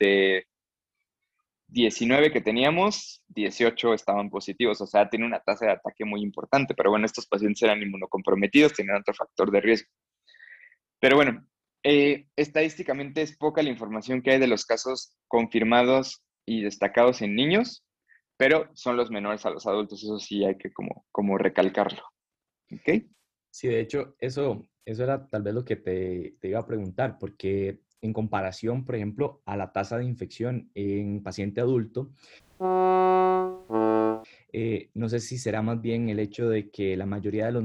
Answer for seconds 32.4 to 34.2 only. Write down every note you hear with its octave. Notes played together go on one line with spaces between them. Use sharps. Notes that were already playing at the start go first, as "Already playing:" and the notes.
F#3
A2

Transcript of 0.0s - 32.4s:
de 19 que teníamos, 18 estaban positivos, o sea, tiene una tasa de ataque muy importante, pero bueno, estos pacientes eran inmunocomprometidos, tenían otro factor de riesgo. Pero bueno, eh, estadísticamente es poca la información que hay de los casos confirmados y destacados en niños, pero son los menores a los adultos, eso sí hay que como, como recalcarlo. ¿Ok? Sí, de hecho, eso, eso era tal vez lo que te, iba a preguntar, porque en comparación, por ejemplo, a la tasa de infección en paciente adulto,